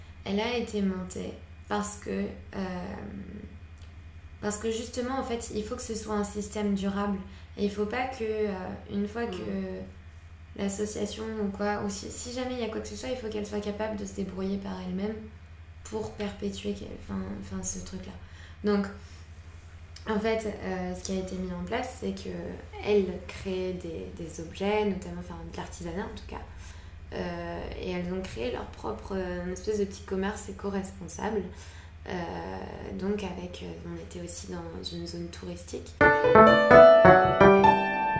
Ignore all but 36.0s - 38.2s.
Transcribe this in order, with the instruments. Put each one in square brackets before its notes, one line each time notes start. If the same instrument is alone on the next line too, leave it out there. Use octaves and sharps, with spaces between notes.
[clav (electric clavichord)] D4 [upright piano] A4
[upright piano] B4
[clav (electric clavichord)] A3
[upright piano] D5
[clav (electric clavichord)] B3 [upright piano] E5
[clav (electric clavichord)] F#3 [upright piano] F#5
[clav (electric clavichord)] G3 [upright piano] G5
[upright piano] A5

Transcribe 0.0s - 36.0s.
elle a été montée parce que parce que justement, en fait, il faut que ce soit un système durable. Et il faut pas que, euh, une fois que l'association ou quoi, ou si, jamais il y a quoi que ce soit, il faut qu'elle soit capable de se débrouiller par elle-même pour perpétuer enfin, enfin, ce truc-là. Donc, en fait, euh, ce qui a été mis en place, c'est qu'elle crée des, des, objets, notamment enfin, de l'artisanat en tout cas. Euh, et elles ont créé leur propre espèce de petit commerce éco-responsable euh, donc avec, euh, on était aussi dans une zone touristique